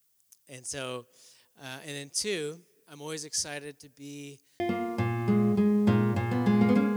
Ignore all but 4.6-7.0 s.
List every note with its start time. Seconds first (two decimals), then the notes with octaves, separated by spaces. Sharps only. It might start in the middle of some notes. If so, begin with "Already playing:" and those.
Already playing: F4
4.69 A#3
4.98 A#2
5.28 G#3
5.57 G#3
5.87 A#2 D#4
6.16 A#2
6.31 B3
6.46 G#3
6.61 A#3
6.69 B3
6.75 A#3 C#4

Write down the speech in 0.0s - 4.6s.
and so, uh, and then two, I'm always excited to be